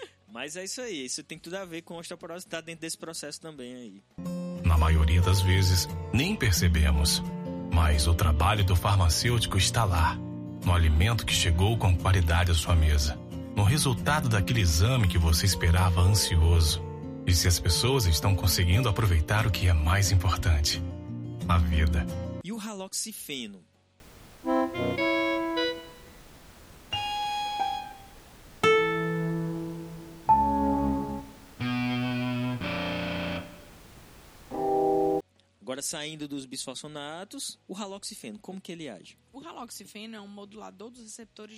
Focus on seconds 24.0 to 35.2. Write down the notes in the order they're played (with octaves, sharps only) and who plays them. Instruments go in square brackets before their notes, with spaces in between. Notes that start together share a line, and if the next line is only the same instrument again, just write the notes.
[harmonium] C4 E4
[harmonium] F#2 B2 [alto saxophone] F4
[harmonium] E4 [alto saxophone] C#5
[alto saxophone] B4
[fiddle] G#5 [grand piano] F7
[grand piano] G5
[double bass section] E3 [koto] A4
[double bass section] C#2 G#3 C#4 [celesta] A5
[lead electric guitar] B2
F2 D4
[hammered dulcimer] C3 D#3 E3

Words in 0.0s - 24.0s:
Mas é isso aí, isso tem tudo a ver com a osteoporose, tá dentro desse processo também aí. Na maioria das vezes, nem percebemos. Mas o trabalho do farmacêutico está lá, no alimento que chegou com qualidade à sua mesa, no resultado daquele exame que você esperava ansioso. E se as pessoas estão conseguindo aproveitar o que é mais importante: a vida. E o haloxifeno?